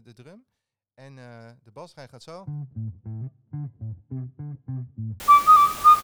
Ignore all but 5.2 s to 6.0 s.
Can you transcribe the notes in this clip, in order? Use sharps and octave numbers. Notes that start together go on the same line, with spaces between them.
D6
D#6
D6
D#6